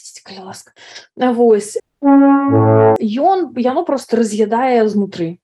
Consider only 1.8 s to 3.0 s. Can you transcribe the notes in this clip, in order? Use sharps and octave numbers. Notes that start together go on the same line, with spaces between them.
C#4
A2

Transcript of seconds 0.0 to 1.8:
Калі ласка. Вось.